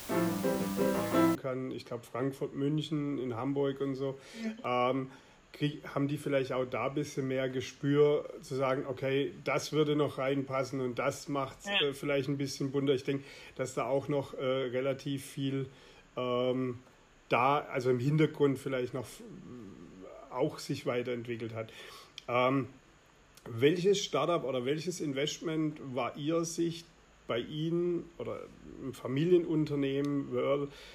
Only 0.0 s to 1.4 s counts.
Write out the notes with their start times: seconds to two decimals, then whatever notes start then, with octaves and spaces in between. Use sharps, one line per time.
0.09 A2 F3 A3
0.26 G2
0.43 E3 G3 C4
0.60 G2
0.77 E3 G3 C4
0.94 A1
1.11 A2 F3 C4 E4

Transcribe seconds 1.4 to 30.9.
kann. Ich glaube, Frankfurt, München, in Hamburg und so. Ja. Ähm, haben die vielleicht auch da ein bisschen mehr Gespür, zu sagen, okay, das würde noch reinpassen und das macht ja. äh, vielleicht ein bisschen bunter. Ich denke, dass da auch noch äh, relativ viel ähm, da, also im Hintergrund vielleicht noch auch sich weiterentwickelt hat. Ähm, welches Startup oder welches Investment war Ihrer Sicht bei Ihnen oder im Familienunternehmen World